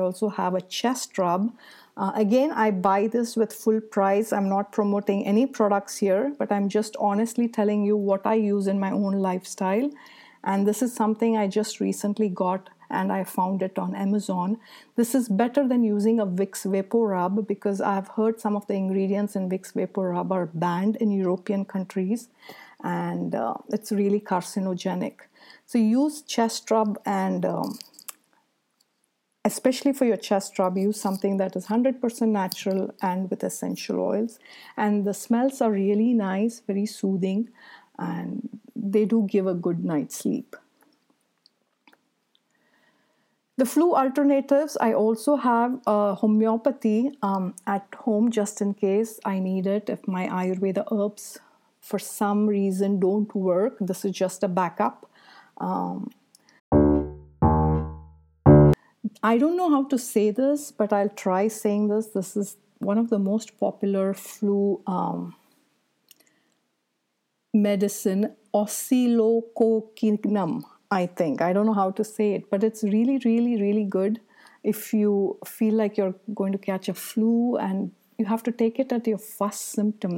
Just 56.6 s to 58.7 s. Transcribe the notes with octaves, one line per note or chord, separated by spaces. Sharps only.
D2 D3
D#2 D#3
D2 D3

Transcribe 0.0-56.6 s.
also have a chest rub. Uh, again, I buy this with full price. I'm not promoting any products here, but I'm just honestly telling you what I use in my own lifestyle. And this is something I just recently got and I found it on Amazon. This is better than using a Vicks Vapor Rub because I've heard some of the ingredients in Vicks Vapor Rub are banned in European countries and uh, it's really carcinogenic. So use chest rub and um, especially for your chest rub, use something that is 100% natural and with essential oils. And the smells are really nice, very soothing, and they do give a good night's sleep. The flu alternatives, I also have homeopathy um, at home just in case I need it. If my Ayurveda herbs for some reason don't work, this is just a backup. Um,